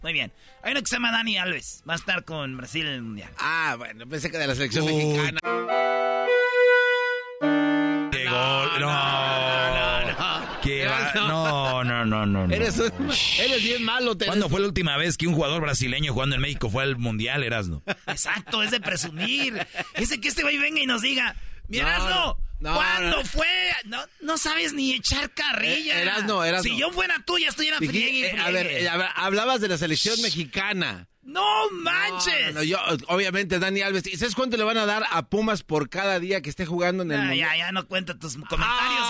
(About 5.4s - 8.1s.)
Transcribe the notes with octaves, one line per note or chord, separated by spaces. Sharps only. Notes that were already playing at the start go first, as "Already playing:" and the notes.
F3 A#3 F4
B3 G4 E5 F#5
B4
D#3 D4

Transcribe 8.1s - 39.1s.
qué no, gol. No, no, no. Qué va- no, no, no, no, no. Eres, un- eres bien malo. te- ¿Cuándo fue la última vez que un jugador brasileño jugando en México fue al Mundial, Erasno? Exacto, es de presumir. Es de que este güey venga y nos diga, Erasno, no, ¿cuándo no. fue? No, no sabes ni echar carrilla. Eh, Erasno, Erasno. Si yo fuera tú, ya estuviera friegue y eh, a ver, friegue. eh, a ver, hablabas de la selección mexicana. ¡No manches! No, no, yo, obviamente, Dani Alves. ¿Y sabes cuánto le van a dar a Pumas por cada día que esté jugando en el Ah, ya, ya no cuenta tus comentarios.